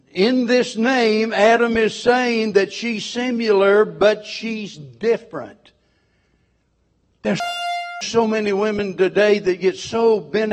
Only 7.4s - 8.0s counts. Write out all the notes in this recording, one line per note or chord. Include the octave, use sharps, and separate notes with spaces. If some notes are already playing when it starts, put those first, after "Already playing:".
Already playing: F5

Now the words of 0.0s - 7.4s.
in this name, Adam is saying that she's similar, but she's different. There's